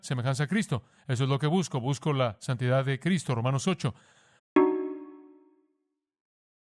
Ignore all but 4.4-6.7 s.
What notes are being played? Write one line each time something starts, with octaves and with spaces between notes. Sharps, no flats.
D4 D#4 F#4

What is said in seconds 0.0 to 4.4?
Semejanza a Cristo. Eso es lo que busco. Busco la santidad de Cristo. Romanos 8.